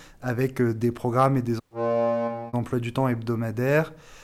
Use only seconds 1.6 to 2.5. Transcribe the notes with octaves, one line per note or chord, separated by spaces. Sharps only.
A#2